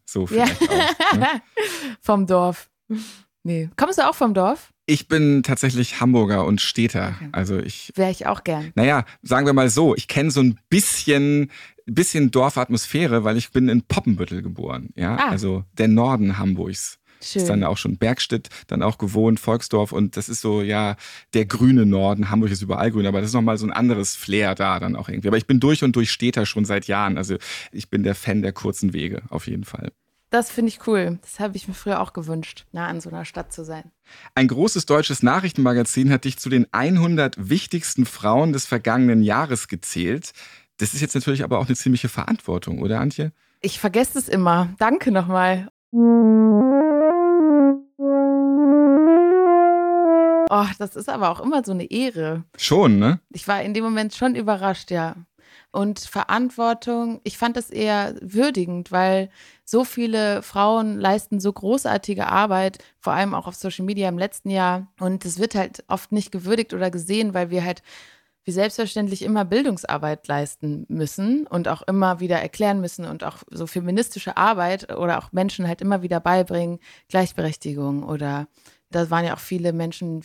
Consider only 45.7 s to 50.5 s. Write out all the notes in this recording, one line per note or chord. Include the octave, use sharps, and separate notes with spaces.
A#3
A3
G#3
C4
C#4
D#4
D4
D#4
F4
D#4
D4
C#4
C#4
D4
C#4
D4
C#4
D#4
E4
F4
F#4
F4
E4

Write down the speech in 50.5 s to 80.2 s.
Oh, das ist aber auch immer so eine Ehre. Schon, ne? Ich war in dem Moment schon überrascht, ja. Und Verantwortung, ich fand das eher würdigend, weil so viele Frauen leisten so großartige Arbeit, vor allem auch auf Social Media im letzten Jahr. Und es wird halt oft nicht gewürdigt oder gesehen, weil wir halt wie selbstverständlich immer Bildungsarbeit leisten müssen und auch immer wieder erklären müssen und auch so feministische Arbeit oder auch Menschen halt immer wieder beibringen, Gleichberechtigung oder da waren ja auch viele Menschen,